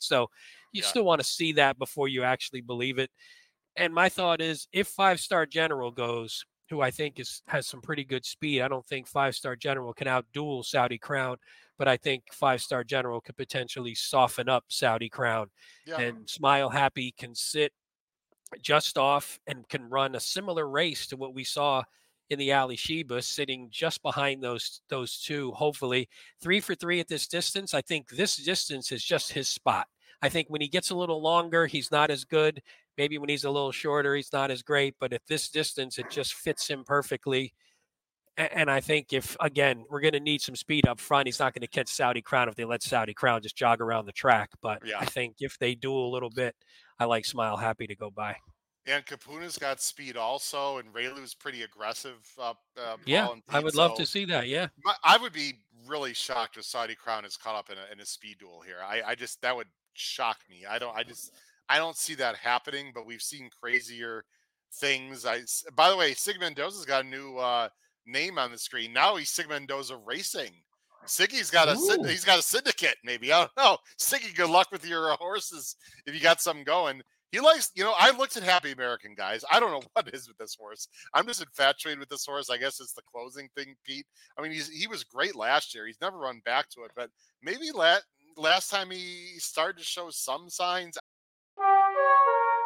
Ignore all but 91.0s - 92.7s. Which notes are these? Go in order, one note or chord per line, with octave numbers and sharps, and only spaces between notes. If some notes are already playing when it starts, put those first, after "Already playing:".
G4
C#5
A#4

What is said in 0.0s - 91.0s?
So you yeah. still want to see that before you actually believe it. And my thought is if five star general goes, who I think is has some pretty good speed. I don't think five star general can outduel Saudi Crown, but I think five star general could potentially soften up Saudi Crown. Yeah. And Smile Happy can sit just off and can run a similar race to what we saw in the Alysheba, sitting just behind those those two. Hopefully, three for three at this distance. I think this distance is just his spot. I think when he gets a little longer, he's not as good. Maybe when he's a little shorter, he's not as great. But at this distance, it just fits him perfectly. And I think if again we're going to need some speed up front, he's not going to catch Saudi Crown if they let Saudi Crown just jog around the track. But Yeah. I think if they do a little bit, I like Smile Happy to go by. And Kapuna's got speed also, and Raylu's pretty aggressive. Uh, uh, Yeah, I would love so to see that. Yeah, I would be really shocked if Saudi Crown is caught up in a, in a speed duel here. I, I just that would shock me. I don't. I just I don't see that happening. But we've seen crazier things. I, by the way, Sig Mendoza's got a new uh, name on the screen now. He's Sig Mendoza Racing. Siggy's got a Ooh. he's got a syndicate. Maybe I don't know. Siggy, good luck with your uh, horses if you got something going. He likes, you know, I looked at Happy American guys. I don't know what is with this horse. I'm just infatuated with this horse. I guess it's the closing thing, Pete. I mean, he's he was great last year. He's never run back to it, but maybe last last time he started to show some signs.